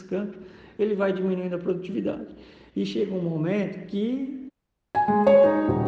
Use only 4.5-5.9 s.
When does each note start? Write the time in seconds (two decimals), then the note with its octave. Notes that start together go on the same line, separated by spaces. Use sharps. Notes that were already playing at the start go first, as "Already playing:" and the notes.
4.95 G#5
5.08 G#3
5.27 C#5
5.44 D#4
5.68 D#1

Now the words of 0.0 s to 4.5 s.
cancros, ele vai diminuindo a produtividade. E chega um momento que